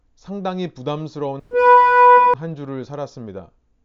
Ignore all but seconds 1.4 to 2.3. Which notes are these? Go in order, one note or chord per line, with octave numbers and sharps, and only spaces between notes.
B4